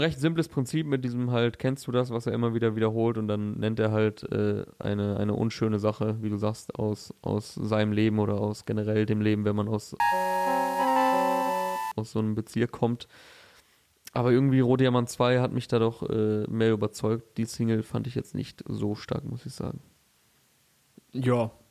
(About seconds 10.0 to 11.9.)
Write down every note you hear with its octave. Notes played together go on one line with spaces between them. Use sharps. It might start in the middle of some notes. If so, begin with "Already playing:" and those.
Already playing: G#5 A#5
F#3
C4
C4 B5
A#5
A5 B5
F#3
F#3